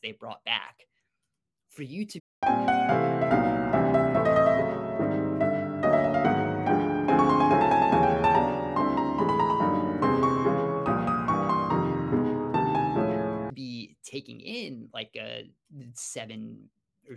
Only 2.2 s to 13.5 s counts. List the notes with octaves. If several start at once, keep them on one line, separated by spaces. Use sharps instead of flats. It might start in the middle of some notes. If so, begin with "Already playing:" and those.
G5
A#2 G3 C4 G#5
F#5
C3 E3 A3 C4 E4 F5
E5
C2 A#2 F#3 B3 D#4 F5
D2 C3 E3 G3 C4 E5
E5
A2 E3 A3 C4 E5
D#5
D#5
E5
C#3 F#3 A3
G#2 D#3 G3 C4 D#4
G2 D3 G3 E5
D2 D3 F#3 A#3 C#4 D#5
E5
E5
F5
G#2 D#3 F#3 B3 F#5
D2 D3 F3 G#3 G5
D2 D3 F3 G#3 C4 G#5
C#6
C6
G#5
C#3 F#3 A3 C4 E4 G#5
A5
G#5
A5
D#2 C#3 E3 G#3 C#4 G#5
G5
A5
C#3 F#3 B3 D4 A#5
D2 D3 G3 C4 E4 C6
A#5
A2 E3 G#3 B5
B5
A#5
B5
F#2 D3 G3 A#3 D#4
E2 C3 E3 G#3 C4 C6
C#6
C#3 E3 G#3 C#4
C2 A#2 F3 D#6
D#6
G2 E3 G3 A#3 C#6
C6
F2 C3 D#3 A#5
B2 G#3 B3 D#4
D2 C3 D#3 A5
G#5
A2 F3 G#3 C#4 E4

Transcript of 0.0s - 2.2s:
they brought back for you to